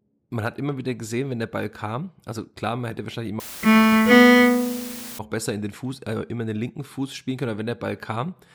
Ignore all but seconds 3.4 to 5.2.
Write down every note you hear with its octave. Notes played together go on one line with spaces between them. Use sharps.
A3
B3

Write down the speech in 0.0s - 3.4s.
man hat immer wieder gesehen, wenn der Ball kam, also klar, man hätte wahrscheinlich ihm